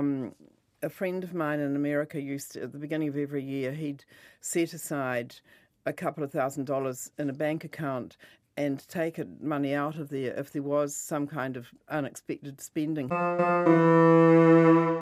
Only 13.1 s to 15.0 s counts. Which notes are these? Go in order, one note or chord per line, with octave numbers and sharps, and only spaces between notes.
F3
F3
E3